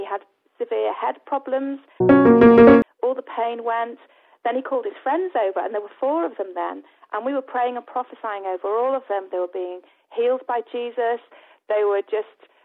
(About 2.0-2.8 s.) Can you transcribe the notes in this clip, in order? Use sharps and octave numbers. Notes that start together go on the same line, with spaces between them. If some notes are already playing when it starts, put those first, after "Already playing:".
Already playing: B2 F#3
C#4
A#3
A#3
A#3
C#4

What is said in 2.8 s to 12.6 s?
All the pain went. Then he called his friends over, and there were four of them then. And we were praying and prophesying over all of them. They were being healed by Jesus. They were just,